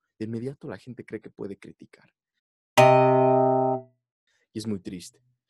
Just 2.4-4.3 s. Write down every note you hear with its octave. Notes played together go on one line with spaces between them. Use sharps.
C3 D#5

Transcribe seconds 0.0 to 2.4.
De inmediato la gente cree que puede criticar.